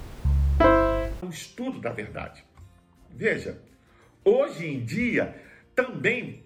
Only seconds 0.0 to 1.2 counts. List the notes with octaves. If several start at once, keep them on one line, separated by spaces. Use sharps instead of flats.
C#2
G1 E4 C5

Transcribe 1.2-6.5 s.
o estudo da verdade. Veja, Hoje em dia, também